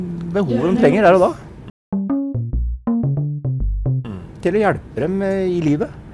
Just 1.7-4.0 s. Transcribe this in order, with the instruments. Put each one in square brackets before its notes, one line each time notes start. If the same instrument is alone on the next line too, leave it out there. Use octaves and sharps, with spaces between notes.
[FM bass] G3
C#4
A#2
A#1
A#3
C#3
D3
C3
G1
C3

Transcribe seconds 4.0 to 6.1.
Til å hjelpe dem i livet.